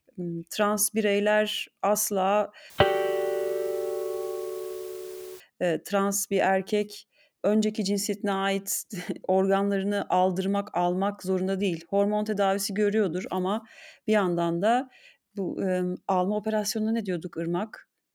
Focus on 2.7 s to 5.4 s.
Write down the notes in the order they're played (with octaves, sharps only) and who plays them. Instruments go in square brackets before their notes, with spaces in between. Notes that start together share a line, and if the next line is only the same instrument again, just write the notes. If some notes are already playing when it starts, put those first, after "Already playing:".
[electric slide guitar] F#4 G4 A4 D5 G5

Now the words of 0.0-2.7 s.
trans bireyler asla